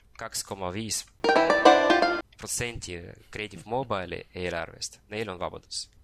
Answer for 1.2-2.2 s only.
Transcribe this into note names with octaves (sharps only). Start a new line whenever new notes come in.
A#4 G5
E3 E4
D5
D4 E4 C5 D5 F#5
F4 G4
F5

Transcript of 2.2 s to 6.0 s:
protsenti Creative Mobile'i eelarvest, neil on vabadus.